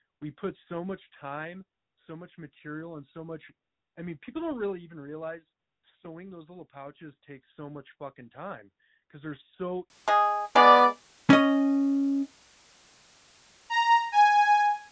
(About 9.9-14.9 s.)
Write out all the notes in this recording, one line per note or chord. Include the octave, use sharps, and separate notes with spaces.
G#3 G#4
G#3 B3 D5
C#4 D#5
A#5
G#5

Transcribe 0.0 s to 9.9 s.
We put so much time, so much material, and so much. I mean, people don't really even realize sewing those little pouches takes so much fucking time because they're so.